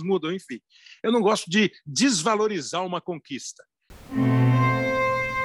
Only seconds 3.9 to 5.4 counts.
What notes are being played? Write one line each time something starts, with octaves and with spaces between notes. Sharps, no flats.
B2 A3 C4
C5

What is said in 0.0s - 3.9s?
mudam, enfim. Eu não gosto de desvalorizar uma conquista